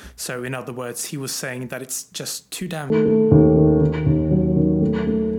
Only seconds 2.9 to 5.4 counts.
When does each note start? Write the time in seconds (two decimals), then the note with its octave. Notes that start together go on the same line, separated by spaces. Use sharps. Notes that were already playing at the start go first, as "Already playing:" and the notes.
Already playing: D#3 A3
3.06 A3
3.31 D#2
3.56 D#3
3.81 D#3
4.06 D#2
4.31 F#3
4.56 D#3
4.81 A3
5.07 A3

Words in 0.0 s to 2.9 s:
So, in other words, he was saying that it's just too damn